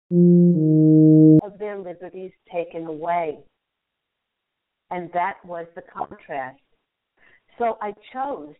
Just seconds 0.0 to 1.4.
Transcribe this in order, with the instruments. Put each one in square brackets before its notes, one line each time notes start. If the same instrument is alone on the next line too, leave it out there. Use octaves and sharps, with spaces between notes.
[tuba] F3
D#3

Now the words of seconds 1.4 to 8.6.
of their liberties taken away. And that was the contrast. So I chose